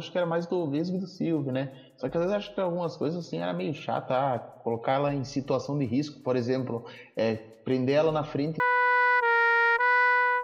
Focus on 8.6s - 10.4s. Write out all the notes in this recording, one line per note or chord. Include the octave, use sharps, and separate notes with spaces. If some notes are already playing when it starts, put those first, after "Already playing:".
Already playing: B4
A#4
B4